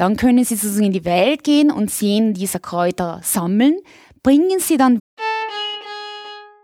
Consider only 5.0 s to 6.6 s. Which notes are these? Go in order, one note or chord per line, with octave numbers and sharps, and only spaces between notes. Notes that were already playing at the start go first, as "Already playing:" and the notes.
A4
G#4
G#4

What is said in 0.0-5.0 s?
Dann können sie sozusagen in die Welt gehen und zehn dieser Kräuter sammeln, bringen sie dann